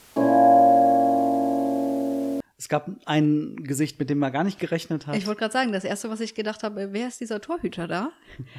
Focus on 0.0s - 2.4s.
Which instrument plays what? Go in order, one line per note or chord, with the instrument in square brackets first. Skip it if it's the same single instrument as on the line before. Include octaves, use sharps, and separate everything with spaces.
[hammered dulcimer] A#2 F3 C#4 E4